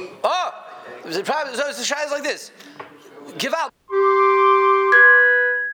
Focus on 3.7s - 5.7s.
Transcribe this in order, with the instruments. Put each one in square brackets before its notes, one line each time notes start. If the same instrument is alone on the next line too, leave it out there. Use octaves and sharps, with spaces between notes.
[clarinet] G4 [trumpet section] C6 D6
[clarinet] B4 [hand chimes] G#6